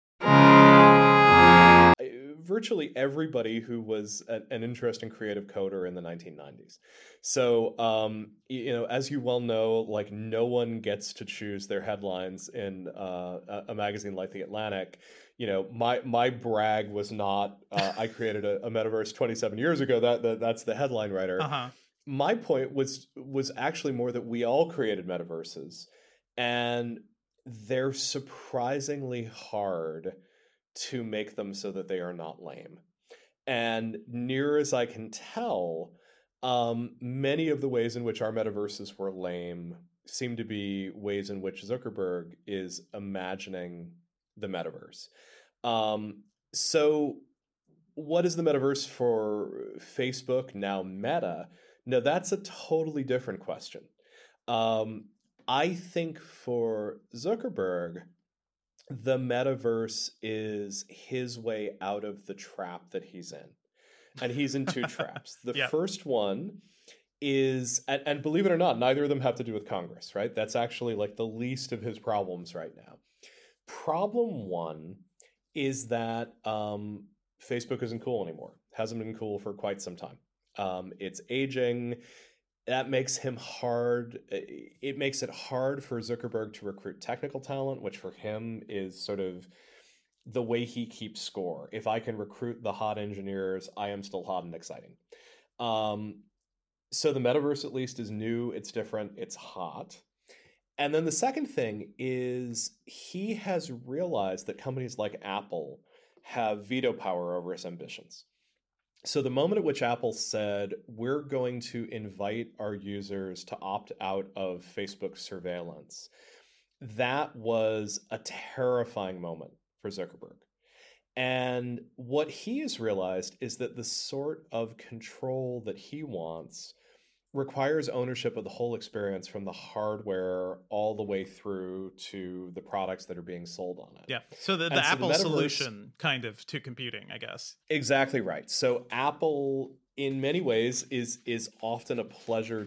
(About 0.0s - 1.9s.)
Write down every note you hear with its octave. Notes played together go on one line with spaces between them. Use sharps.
C#3 F3 G#3 A#4
G#4
F2 F3 A#3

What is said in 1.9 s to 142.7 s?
virtually everybody who was a, an interesting creative coder in the 1990s. So, um, you know, as you well know, like no one gets to choose their headlines in uh, a magazine like the Atlantic. You know, my my brag was not uh, I created a, a, metaverse 27 years ago. That, that that's the headline writer. Uh-huh. My point was was actually more that we all created metaverses, and they're surprisingly hard to make them so that they are not lame. And near as I can tell, um, many of the ways in which our metaverses were lame seem to be ways in which Zuckerberg is imagining the metaverse. Um, so, what is the metaverse for Facebook, now Meta? Now, that's a totally different question. Um, I think for Zuckerberg, the metaverse is his way out of the trap that he's in. And he's in two traps. The yep. first one is, and, and, believe it or not, neither of them have to do with Congress, right? That's actually like the least of his problems right now. Problem one is that um, Facebook isn't cool anymore. Hasn't been cool for quite some time. Um, it's aging that makes him hard. It makes it hard for Zuckerberg to recruit technical talent, which for him is sort of the way he keeps score. If I can recruit the hot engineers, I am still hot and exciting. Um, so the metaverse, at least, is new. It's different. It's hot. And then the second thing is he has realized that companies like Apple have veto power over his ambitions. So, the moment at which Apple said, we're going to invite our users to opt out of Facebook surveillance, that was a terrifying moment for Zuckerberg. And what he has realized is that the sort of control that he wants requires ownership of the whole experience from the hardware all the way through to the products that are being sold on it. Yeah. So the, the so Apple the solution kind of to computing, I guess. Exactly right. So Apple in many ways is is often a pleasure